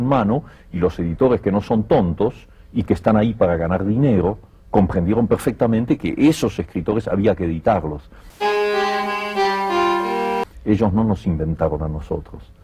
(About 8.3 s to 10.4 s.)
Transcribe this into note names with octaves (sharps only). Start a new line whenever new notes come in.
G#3 G#4
G4
G#3
G3 G4
G3 F4
G3 A#3